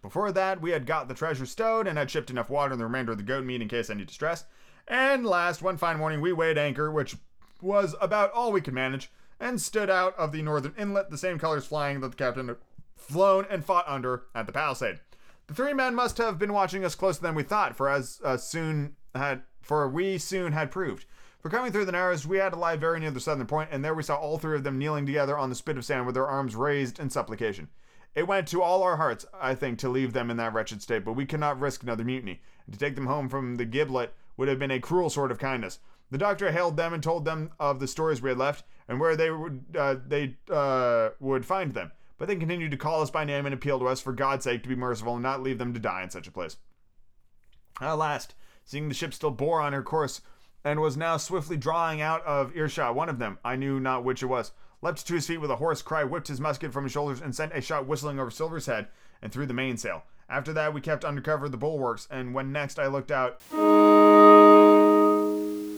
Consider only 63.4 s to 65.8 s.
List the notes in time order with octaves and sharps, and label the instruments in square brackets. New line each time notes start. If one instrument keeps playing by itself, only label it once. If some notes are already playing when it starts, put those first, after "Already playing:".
[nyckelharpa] G#3 D#4